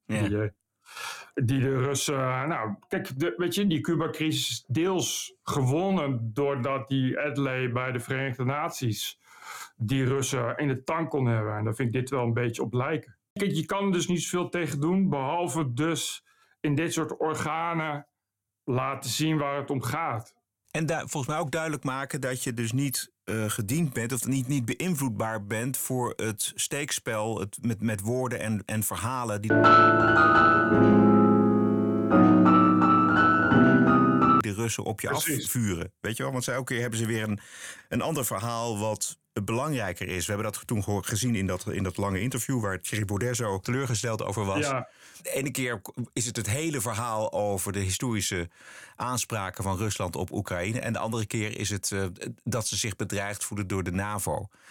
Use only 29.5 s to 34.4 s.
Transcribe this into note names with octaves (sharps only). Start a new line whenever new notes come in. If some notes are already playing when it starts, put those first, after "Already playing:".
Already playing: A2 E3 A3 D4 F4 F#6
E6 F#6
F6
F#6
D#6 F6
E6 F#6
A2 F3 G#3 C4
A2 F#3 B3 D#4 D#6 F6
D6 E6
D6 E6
F6
E6 F#6
F6
C3 E3 G3 B3 E6 F#6
D#6 F6
D6 E6